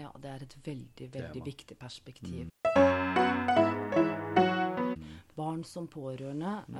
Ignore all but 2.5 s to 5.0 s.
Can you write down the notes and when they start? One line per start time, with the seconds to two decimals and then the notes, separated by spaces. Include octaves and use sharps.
2.65 E5
2.76 F#2 C#4 C#5
3.16 B3 F#4 F#5
3.48 F#5
3.56 G#2 E4 E5
3.92 C#5
3.96 E3 E4 E5
4.36 F#3 F#4 F#5
4.77 B3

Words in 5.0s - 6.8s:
Mm. Barn som pårørende mm.